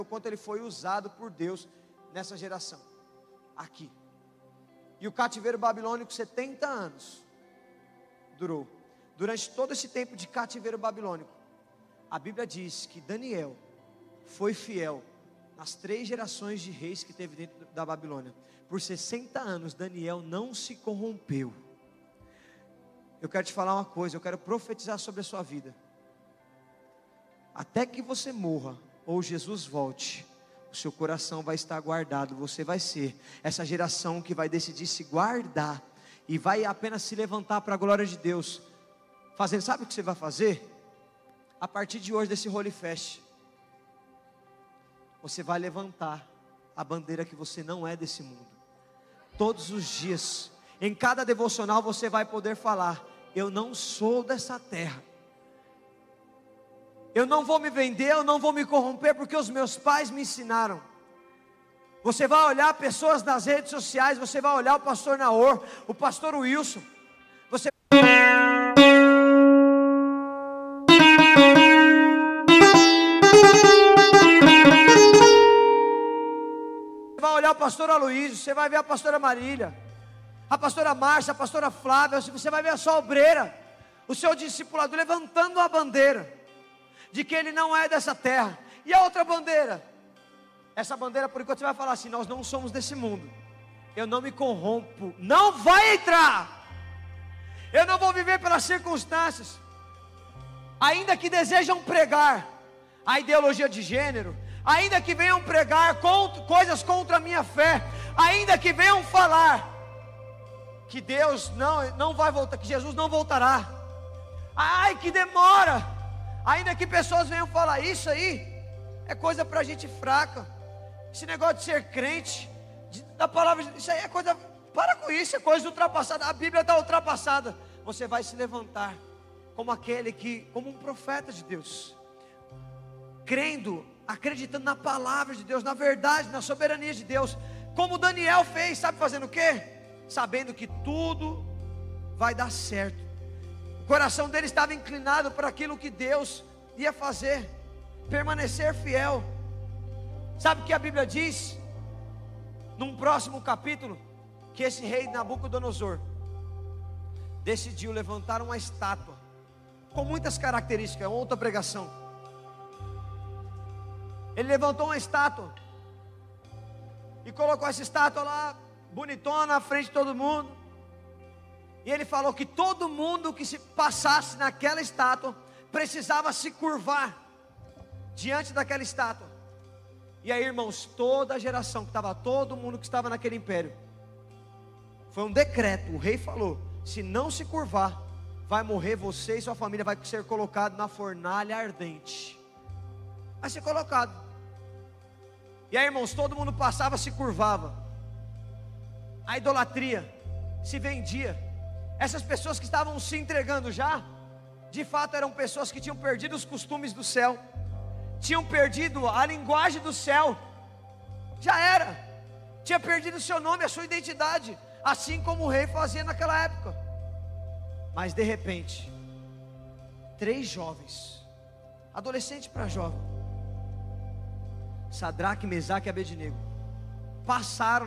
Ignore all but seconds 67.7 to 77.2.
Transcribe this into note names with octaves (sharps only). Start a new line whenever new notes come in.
C#4
B3
C#4
E4
D#4
D#4
C#4
D#4
E4
G4
E4
G4
G#4
G4
G#4
G4
G4
G4
E4
C#4
D#4
C#4
D#4
A#4
G#4
G#4
A#4